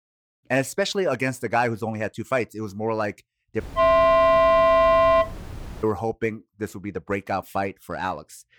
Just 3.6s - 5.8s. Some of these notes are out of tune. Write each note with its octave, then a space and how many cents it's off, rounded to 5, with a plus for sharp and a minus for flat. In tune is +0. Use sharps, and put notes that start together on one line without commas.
E5 +0 C6 +0